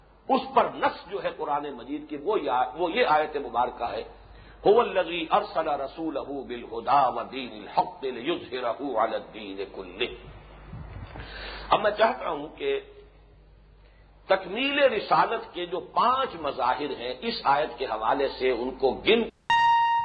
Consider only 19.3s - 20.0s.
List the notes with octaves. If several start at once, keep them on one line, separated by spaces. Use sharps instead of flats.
A#5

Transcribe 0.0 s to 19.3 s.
اس پر نقص جو ہے قرآن مجید کی، وہ یہ آیت مبارکہ ہے. لگی ارسل رسول بالہدا و دین الحق الدین کل اب میں چاہتا ہوں کہ تکمیل رسالت کے جو پانچ مظاہر ہیں اس آیت کے حوالے سے ان کو گن